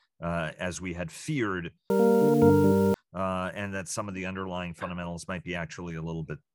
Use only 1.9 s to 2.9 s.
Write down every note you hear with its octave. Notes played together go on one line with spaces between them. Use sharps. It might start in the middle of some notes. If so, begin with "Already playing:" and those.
Already playing: G3 A#4
A#3
D3
G2 A#4
G3